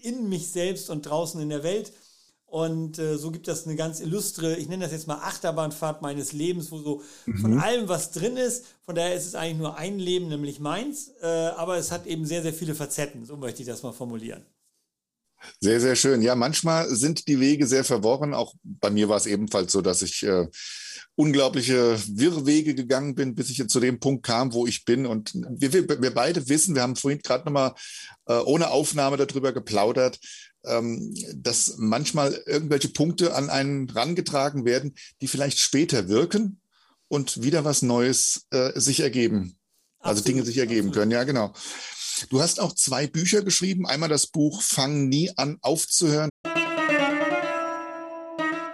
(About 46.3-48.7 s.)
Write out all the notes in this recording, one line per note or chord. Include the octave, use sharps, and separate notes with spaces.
E4
E4
E4
D#4
D4
C#4
D4
D#4
F4
E4
D#4
E4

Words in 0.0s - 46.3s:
in mich selbst und draußen in der Welt. Und äh, so gibt das eine ganz illustre, ich nenne das jetzt mal Achterbahnfahrt meines Lebens, wo so mhm. von allem was drin ist. Von daher ist es eigentlich nur ein Leben, nämlich meins. Äh, aber es hat eben sehr, sehr viele Facetten. So möchte ich das mal formulieren. Sehr, sehr schön. Ja, manchmal sind die Wege sehr verworren. Auch bei mir war es ebenfalls so, dass ich äh, unglaubliche Wirrwege gegangen bin, bis ich jetzt zu dem Punkt kam, wo ich bin. Und wir, wir, wir beide wissen, wir haben vorhin gerade nochmal äh, ohne Aufnahme darüber geplaudert, ähm, dass manchmal irgendwelche Punkte an einen rangetragen werden, die vielleicht später wirken und wieder was Neues äh, sich ergeben. Also Dinge sich ergeben absolut. können, ja, genau. Du hast auch zwei Bücher geschrieben. Einmal das Buch Fang nie an aufzuhören.